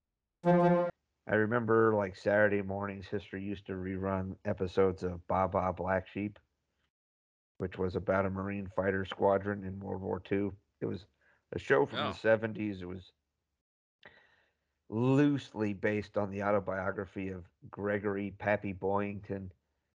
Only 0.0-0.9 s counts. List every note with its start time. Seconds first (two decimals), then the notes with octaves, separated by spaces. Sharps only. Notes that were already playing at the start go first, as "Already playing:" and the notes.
0.46 F3
0.62 F3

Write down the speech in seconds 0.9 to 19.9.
I remember like Saturday mornings history used to rerun episodes of Baa Baa Black Sheep, which was about a Marine fighter squadron in World War II. It was a show from Oh. the 70s. It was loosely based on the autobiography of Gregory Pappy Boyington,